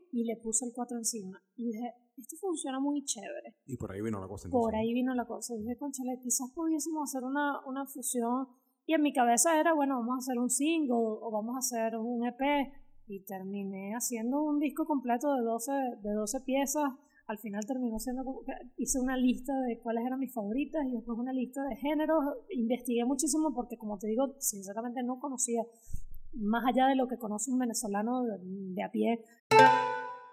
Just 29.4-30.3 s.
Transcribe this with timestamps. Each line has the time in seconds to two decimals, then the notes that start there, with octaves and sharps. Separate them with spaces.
29.51 A4
29.59 C4
29.66 B4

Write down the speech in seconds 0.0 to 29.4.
y le puse el 4 encima. Y dije, esto funciona muy chévere. Y por ahí vino la cosa. Por ahí vino la cosa. dije, conchale, quizás pudiésemos hacer una, una fusión. Y en mi cabeza era, bueno, vamos a hacer un single o vamos a hacer un EP. Y terminé haciendo un disco completo de 12, de 12 piezas. Al final terminó siendo, hice una lista de cuáles eran mis favoritas y después una lista de géneros. Investigué muchísimo porque, como te digo, sinceramente no conocía más allá de lo que conoce un venezolano de, a pie,